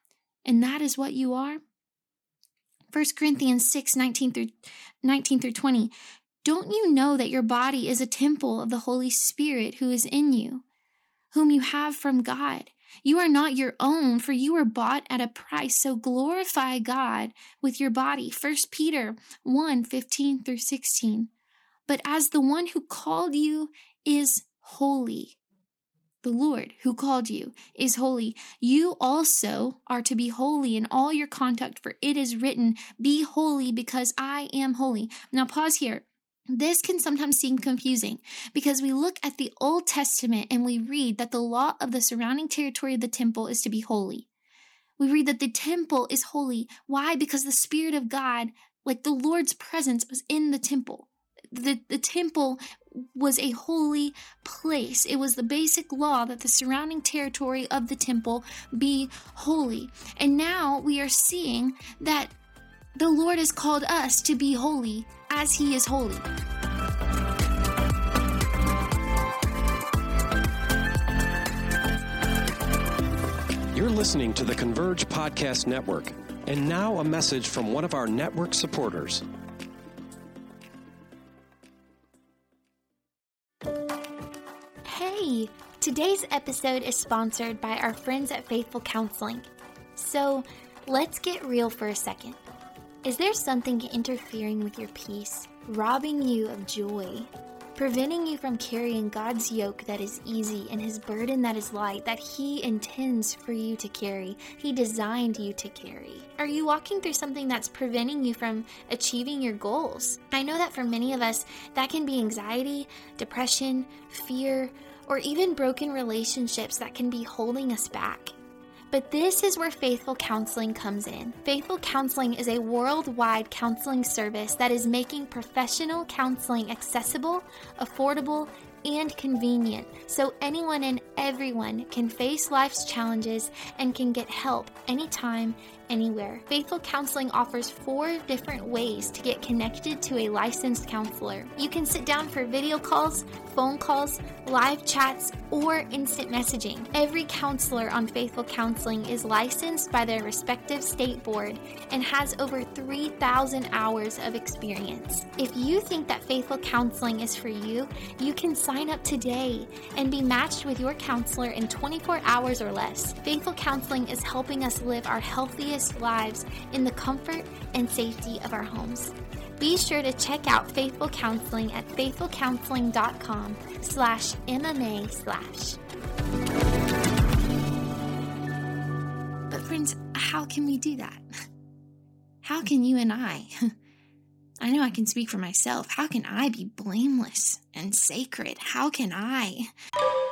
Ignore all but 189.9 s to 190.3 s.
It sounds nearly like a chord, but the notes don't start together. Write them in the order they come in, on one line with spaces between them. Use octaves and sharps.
B5 D5 D6 C5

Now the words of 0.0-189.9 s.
And that is what you are. 1 Corinthians 6 19 through, 19 through 20. Don't you know that your body is a temple of the Holy Spirit who is in you, whom you have from God? You are not your own, for you were bought at a price. So glorify God with your body. 1 Peter 1 15 through 16. But as the one who called you is holy, the Lord who called you is holy. You also are to be holy in all your conduct, for it is written, Be holy because I am holy. Now, pause here. This can sometimes seem confusing because we look at the Old Testament and we read that the law of the surrounding territory of the temple is to be holy. We read that the temple is holy. Why? Because the Spirit of God, like the Lord's presence, was in the temple. The, the temple was a holy place. It was the basic law that the surrounding territory of the temple be holy. And now we are seeing that the Lord has called us to be holy as he is holy. You're listening to the Converge Podcast Network. And now a message from one of our network supporters. Hey, today's episode is sponsored by our friends at Faithful Counseling. So let's get real for a second. Is there something interfering with your peace, robbing you of joy, preventing you from carrying God's yoke that is easy and His burden that is light, that He intends for you to carry, He designed you to carry? Are you walking through something that's preventing you from achieving your goals? I know that for many of us, that can be anxiety, depression, fear, or even broken relationships that can be holding us back. But this is where Faithful Counseling comes in. Faithful Counseling is a worldwide counseling service that is making professional counseling accessible, affordable, and convenient so anyone and everyone can face life's challenges and can get help anytime, anywhere. Faithful Counseling offers four different ways to get connected to a licensed counselor. You can sit down for video calls, phone calls, live chats, or instant messaging. Every counselor on Faithful Counseling is licensed by their respective state board and has over 3,000 hours of experience. If you think that Faithful Counseling is for you, you can sign up today and be matched with your counselor in 24 hours or less. Faithful Counseling is helping us live our healthiest lives in the comfort and safety of our homes. Be sure to check out Faithful Counseling at faithfulcounseling.com slash MMA slash. But friends, how can we do that? How can you and I? I know I can speak for myself. How can I be blameless and sacred? How can I